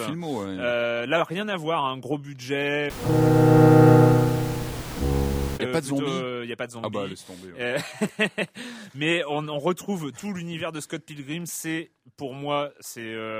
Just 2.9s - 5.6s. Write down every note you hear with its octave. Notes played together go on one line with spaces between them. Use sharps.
B2 D#3
C#2